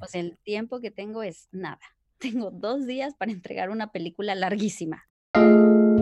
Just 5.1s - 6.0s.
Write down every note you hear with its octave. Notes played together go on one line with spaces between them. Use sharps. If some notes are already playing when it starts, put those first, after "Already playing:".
A3 F4 G#4 A4 D#5 F5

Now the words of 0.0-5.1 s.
O sea, el tiempo que tengo es nada. tengo dos días para entregar una película larguísima.